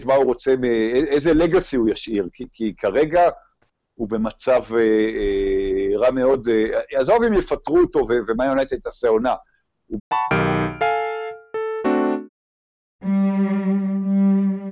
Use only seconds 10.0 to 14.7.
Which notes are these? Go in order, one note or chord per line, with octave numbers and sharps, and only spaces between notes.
F#5 A5 B5 C#6
B1 D#3 G4 F6 D7
A4 F5 G#5
A4
A3 C4 D4 F#4
G3
G3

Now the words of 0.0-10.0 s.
מה הוא רוצה, איזה לגאסי הוא ישאיר, כי, כי כרגע הוא במצב רע מאוד. עזוב אם יפטרו אותו ומה יונתן תעשה עונה, הוא